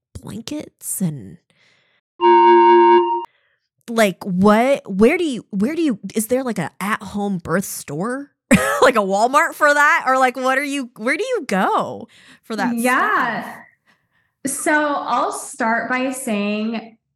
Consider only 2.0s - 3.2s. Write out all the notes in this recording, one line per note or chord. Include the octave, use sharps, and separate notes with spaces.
F4 A#5